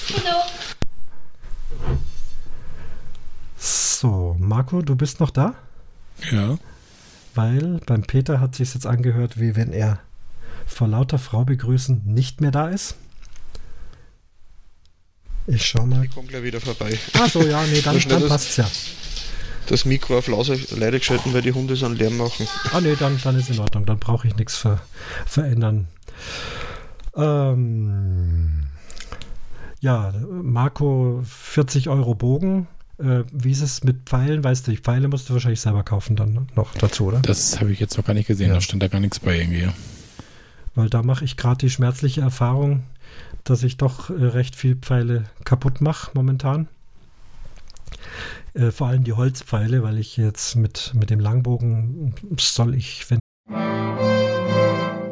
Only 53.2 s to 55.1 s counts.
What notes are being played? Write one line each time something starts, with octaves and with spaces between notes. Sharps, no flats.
A2 E3 G3
A2 F#3 C5
A2 E3 G3 C5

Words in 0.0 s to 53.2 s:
Hallo. Marco, du bist noch da? Ja. Weil beim Peter hat sich jetzt angehört, wie wenn er vor lauter Frau begrüßen nicht mehr da ist. Ich schau mal. Ich komme gleich wieder vorbei. Ach so, ja, nee, dann, dann passt's ja. Das Mikro auf Lause leider geschalten, weil die Hunde so einen Lärm machen. Ah, nee, dann, dann ist in Ordnung. Dann brauche ich nichts ver verändern. Ähm, ja, Marco, 40 Euro Bogen. Äh, wie ist es mit Pfeilen? Weißt du, die Pfeile musst du wahrscheinlich selber kaufen dann noch dazu, oder? Das habe ich jetzt noch gar nicht gesehen. Ja. Da stand da gar nichts bei irgendwie. Weil da mache ich gerade die schmerzliche Erfahrung, dass ich doch äh, recht viel Pfeile kaputt mache momentan. Äh, vor allem die Holzpfeile, weil ich jetzt mit, mit dem Langbogen soll ich, wenn